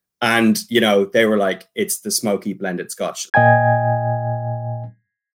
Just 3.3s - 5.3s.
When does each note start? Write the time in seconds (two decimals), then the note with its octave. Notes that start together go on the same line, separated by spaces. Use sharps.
3.34 A#2 D#5 G5 G#5 G#6